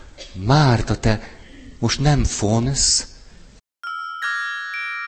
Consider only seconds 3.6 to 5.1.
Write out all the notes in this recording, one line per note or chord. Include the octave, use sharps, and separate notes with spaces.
E6 F6
D6 F6 F#6 G#6 A#6
D7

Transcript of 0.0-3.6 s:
Márta, te most nem fonsz,